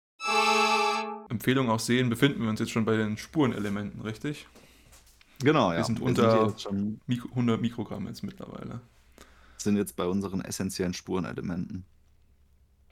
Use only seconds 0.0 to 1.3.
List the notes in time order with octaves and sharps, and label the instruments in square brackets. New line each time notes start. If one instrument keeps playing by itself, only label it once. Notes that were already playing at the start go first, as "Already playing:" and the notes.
[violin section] A3 G#4 G#5 D6 E6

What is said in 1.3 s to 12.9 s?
Empfehlung auch sehen, befinden wir uns jetzt schon bei den Spurenelementen, richtig? Genau, ja. Wir sind Wir unter schon, Mikro 100 Mikrogramm jetzt mittlerweile. sind jetzt bei unseren essentiellen Spurenelementen.